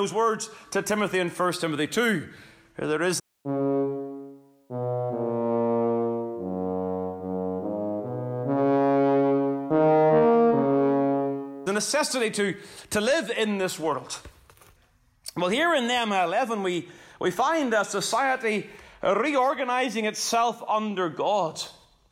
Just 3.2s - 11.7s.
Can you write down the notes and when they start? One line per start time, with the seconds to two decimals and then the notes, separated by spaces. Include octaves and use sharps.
3.45 C#3
4.71 B2
5.12 A#2
6.37 F#2
7.20 F#2
7.62 G#2
8.03 B2
8.45 C#3
9.71 D#3
10.12 A#3
10.53 C#3